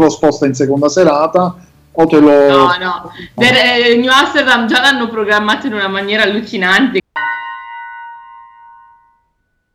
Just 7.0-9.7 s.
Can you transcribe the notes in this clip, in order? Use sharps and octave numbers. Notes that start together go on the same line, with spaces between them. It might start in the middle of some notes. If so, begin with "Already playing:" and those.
A#5 C6 F#6 A#6 B6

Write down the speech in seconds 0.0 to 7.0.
lo sposta in seconda serata o te lo... No, no, per eh, New Amsterdam già l'hanno programmato in una maniera allucinante